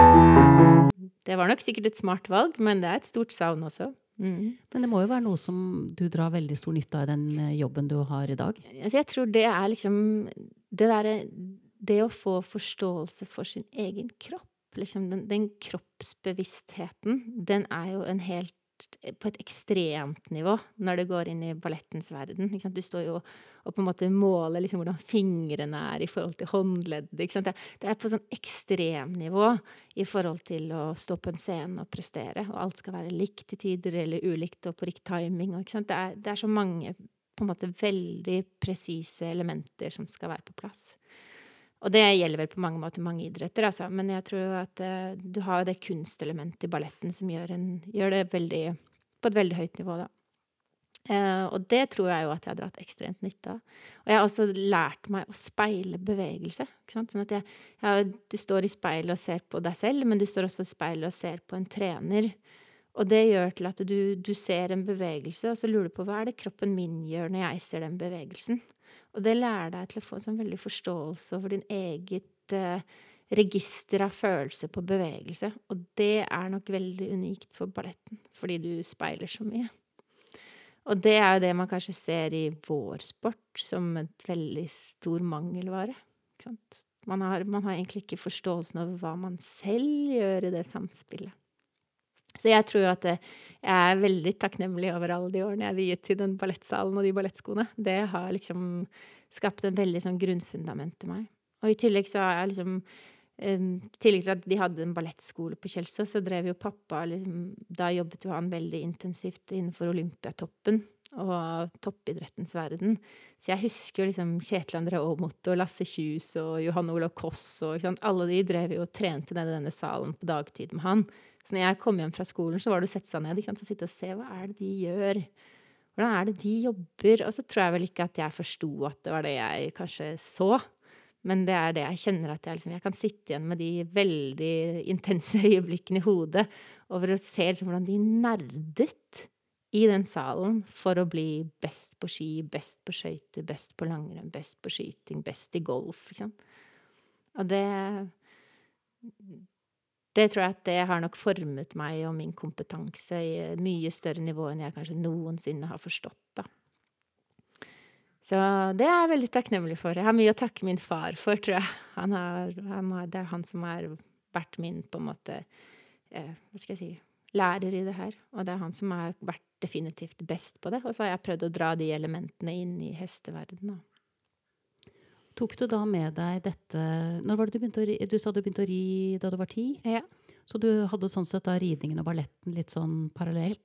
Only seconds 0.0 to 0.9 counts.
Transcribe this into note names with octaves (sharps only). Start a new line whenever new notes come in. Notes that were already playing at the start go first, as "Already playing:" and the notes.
Already playing: E2 A5
E3
C#3
E3